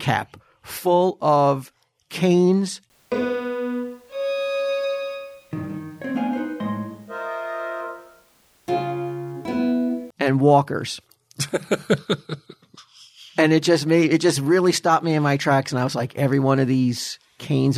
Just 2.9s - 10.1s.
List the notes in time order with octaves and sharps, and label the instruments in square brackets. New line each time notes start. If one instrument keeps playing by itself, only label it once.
[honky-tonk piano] B3
[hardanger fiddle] C#5 D#6
[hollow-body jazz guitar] G2 D#3
D#3
C4 C#5
A3 B3 D4 C5 F5 G#5
D#4 B4 C5
A2 G#3 D#5 C6
[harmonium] F4 A#4 C5 D#5 E5
[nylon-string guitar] C#3 F4
B3 E4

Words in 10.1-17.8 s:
and walkers. And it just made it just really stopped me in my tracks and I was like every one of these canes